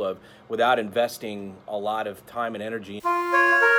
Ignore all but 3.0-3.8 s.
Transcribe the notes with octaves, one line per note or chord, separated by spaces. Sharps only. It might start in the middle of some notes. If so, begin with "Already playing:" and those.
F4
C#5
A#4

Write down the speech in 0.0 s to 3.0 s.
of without investing a lot of time and energy